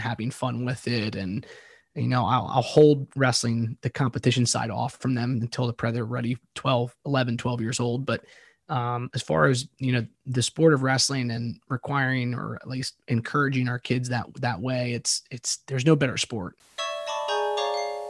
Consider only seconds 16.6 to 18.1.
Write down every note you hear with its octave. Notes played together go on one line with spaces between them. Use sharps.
D5 E5 C#6 E6 G#6 E7
D5 D#5 A5 B5 C#6 D6
G#4 D5 G#5 A#5 C#6 G6
C#5 D5 F5 A#5 C#6 D6
F5 C7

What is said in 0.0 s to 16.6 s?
having fun with it. And, you know, I'll, I'll hold wrestling, the competition side off from them until the they're ready 12, 11, 12 years old. But um, as far as, you know, the sport of wrestling and requiring or at least encouraging our kids that, that way, it's, it's, there's no better sport.